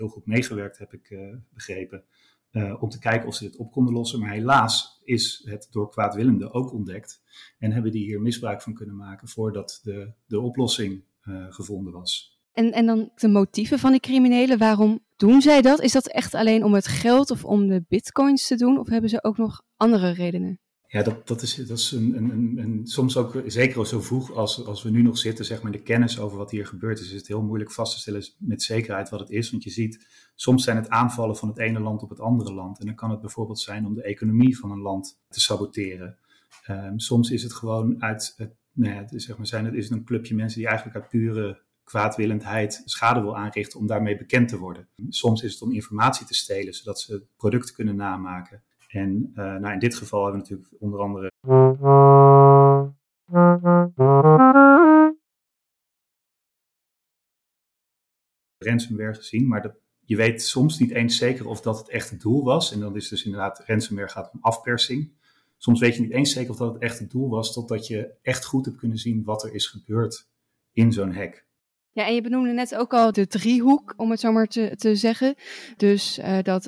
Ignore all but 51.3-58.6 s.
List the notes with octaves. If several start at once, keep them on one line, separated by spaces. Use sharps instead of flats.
C3
C#3
F3
F3
C3
C#3
D#3
C4
C#4
F4
D#4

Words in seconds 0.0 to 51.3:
heel goed meegewerkt, heb ik begrepen. Uh, om te kijken of ze dit op konden lossen. Maar helaas is het door kwaadwillenden ook ontdekt. En hebben die hier misbruik van kunnen maken voordat de, de oplossing uh, gevonden was. En, en dan de motieven van die criminelen, waarom doen zij dat? Is dat echt alleen om het geld of om de bitcoins te doen? Of hebben ze ook nog andere redenen? Ja, dat, dat is, dat is een, een, een, soms ook, zeker zo vroeg als, als we nu nog zitten, zeg maar, de kennis over wat hier gebeurt, is het heel moeilijk vast te stellen met zekerheid wat het is. Want je ziet, soms zijn het aanvallen van het ene land op het andere land. En dan kan het bijvoorbeeld zijn om de economie van een land te saboteren. Um, soms is het gewoon uit, het, nou ja, zeg maar, zijn het, is een clubje mensen die eigenlijk uit pure kwaadwillendheid schade wil aanrichten om daarmee bekend te worden. Soms is het om informatie te stelen, zodat ze producten kunnen namaken. En uh, nou in dit geval hebben we natuurlijk onder andere